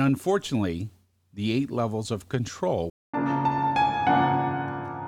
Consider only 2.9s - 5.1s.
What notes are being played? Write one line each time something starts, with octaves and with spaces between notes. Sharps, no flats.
C#3 F3 A#3 D4 A5
A5
G#5
C#3 F3 A#3 D4 F#5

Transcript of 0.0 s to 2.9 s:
unfortunately, the eight levels of control,